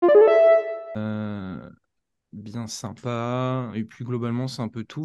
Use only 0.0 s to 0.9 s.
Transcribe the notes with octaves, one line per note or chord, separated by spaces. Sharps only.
F4
D5
G#4
A4
E5